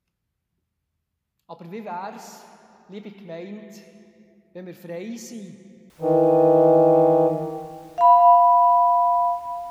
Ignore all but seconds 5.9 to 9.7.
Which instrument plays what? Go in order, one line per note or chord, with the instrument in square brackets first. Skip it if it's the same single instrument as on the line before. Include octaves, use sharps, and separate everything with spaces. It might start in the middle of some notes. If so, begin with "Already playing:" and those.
[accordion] D#3 E3
[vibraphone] F5 B5